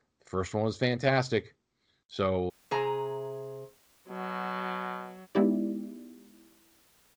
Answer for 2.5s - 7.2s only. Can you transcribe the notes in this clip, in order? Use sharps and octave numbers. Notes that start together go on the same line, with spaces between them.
C3 G#4 A#5
B2 F#3
G#3 B3 D#4 E4 G4 D5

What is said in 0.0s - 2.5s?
the first one was fantastic, so